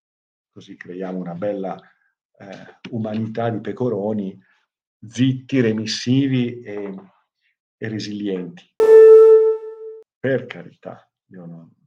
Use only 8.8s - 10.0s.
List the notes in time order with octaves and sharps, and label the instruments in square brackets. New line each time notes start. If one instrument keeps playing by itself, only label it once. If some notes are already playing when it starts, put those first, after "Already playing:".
Already playing: [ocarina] A4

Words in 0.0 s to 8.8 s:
Così creiamo una bella eh, umanità di pecoroni zitti, remissivi e, e, resilienti.